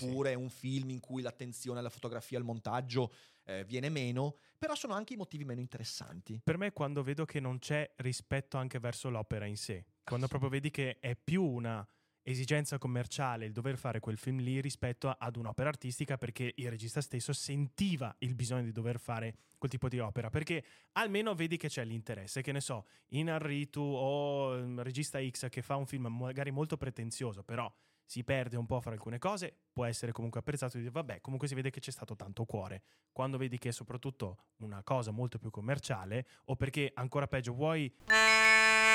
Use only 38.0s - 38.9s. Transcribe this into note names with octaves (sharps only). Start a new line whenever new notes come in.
A3 A6
C#7
C#7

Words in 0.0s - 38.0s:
oppure un film in cui l'attenzione alla fotografia al montaggio eh, viene meno, però sono anche i motivi meno interessanti. Per me quando vedo che non c'è rispetto anche verso l'opera in sé, quando proprio vedi che è più una esigenza commerciale il dover fare quel film lì rispetto ad un'opera artistica perché il regista stesso sentiva il bisogno di dover fare quel tipo di opera perché almeno vedi che c'è l'interesse che ne so Inarritu o mm, regista X che fa un film magari molto pretenzioso però si perde un po' fra alcune cose può essere comunque apprezzato e dire vabbè comunque si vede che c'è stato tanto cuore quando vedi che è soprattutto una cosa molto più commerciale o perché ancora peggio vuoi